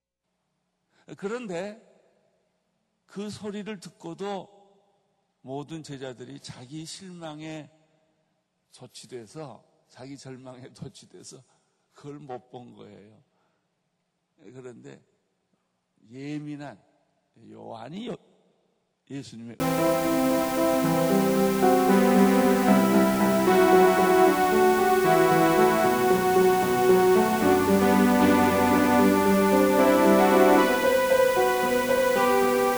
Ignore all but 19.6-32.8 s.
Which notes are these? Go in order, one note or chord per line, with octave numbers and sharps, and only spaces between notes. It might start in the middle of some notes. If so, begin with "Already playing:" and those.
Already playing: E3 C4
E4
E4
E4
E4
E3
G3
G3
F#4
G3 B3
G3
C4
G3
C2 E4
C2
C2
F#3 F#4
F#3
F#3
D4
A3
G4
E3 E4
E3
F#4
A3
B2
F#3
F#3
B2
F#3
A3
F#2 D4
G3
B3
G3
F#2 D4
F#2
F#2
G3
G3
C4
C4 E4
G3
F#4
C4
B3 B4
C5
C5
F#4
B3
C5
B3 G4
B3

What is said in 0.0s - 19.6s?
그런데 그 소리를 듣고도 모든 제자들이 자기 실망에 조치돼서 자기 절망에 도취돼서 그걸 못본 거예요. 그런데 예민한 요한이 예수님의